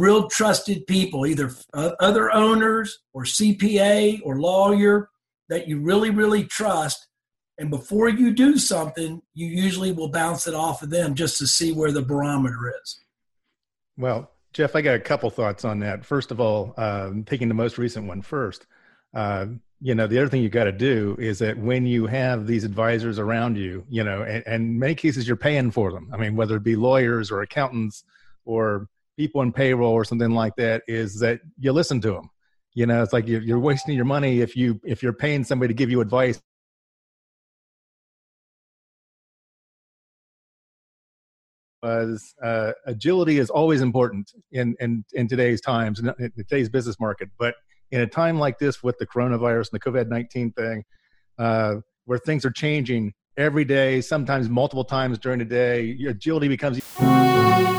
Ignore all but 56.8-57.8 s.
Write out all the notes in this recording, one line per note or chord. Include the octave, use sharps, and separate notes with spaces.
C3 D#3 A3 C4 F#4
A2 F#3 A3 C4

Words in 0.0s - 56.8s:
real trusted people, either other owners or CPA or lawyer that you really really trust. And before you do something, you usually will bounce it off of them just to see where the barometer is. Well, Jeff, I got a couple thoughts on that. First of all, um, taking the most recent one first. Uh, you know the other thing you got to do is that when you have these advisors around you you know and, and many cases you're paying for them i mean whether it be lawyers or accountants or people in payroll or something like that is that you listen to them you know it's like you're, you're wasting your money if you if you're paying somebody to give you advice was uh, agility is always important in, in, in today's times in today's business market but in a time like this with the coronavirus and the COVID 19 thing, uh, where things are changing every day, sometimes multiple times during the day, agility becomes